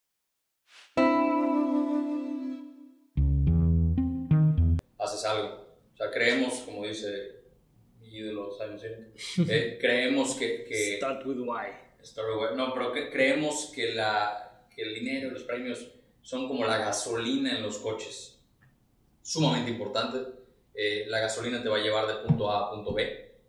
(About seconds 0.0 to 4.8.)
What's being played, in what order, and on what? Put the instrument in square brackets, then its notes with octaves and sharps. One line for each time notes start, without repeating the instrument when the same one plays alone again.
[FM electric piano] C4 [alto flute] D4 [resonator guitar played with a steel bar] E4
[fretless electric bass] C#2
E2
C4
D#3
E2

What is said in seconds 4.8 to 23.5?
haces algo. O sea, creemos, como dice mi ídolo Simon Sinek, eh, creemos que... que Start with why. Story Web. No, pero que- creemos que, la, que el dinero y los premios son como la gasolina en los coches. Sumamente importante. Eh, la gasolina te va a llevar de punto A a punto B.